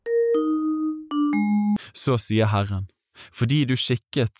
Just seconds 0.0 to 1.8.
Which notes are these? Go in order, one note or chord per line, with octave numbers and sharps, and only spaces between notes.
A#4
D#4
D4
G#3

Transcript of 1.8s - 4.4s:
så sier Herren, fordi du skikket